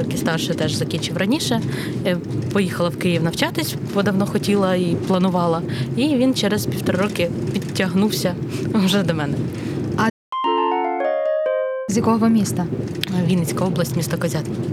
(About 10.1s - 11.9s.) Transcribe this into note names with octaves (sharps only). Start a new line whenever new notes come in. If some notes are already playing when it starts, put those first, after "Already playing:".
C6
C#4 F4 A4 A#5
A5
F#5
F5
C#5
D#5
D#5
C5